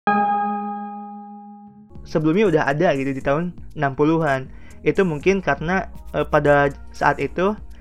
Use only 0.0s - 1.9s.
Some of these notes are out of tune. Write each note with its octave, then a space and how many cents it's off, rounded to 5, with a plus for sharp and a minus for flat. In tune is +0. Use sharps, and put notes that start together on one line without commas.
G#3 +0 G#5 -30 D#6 +5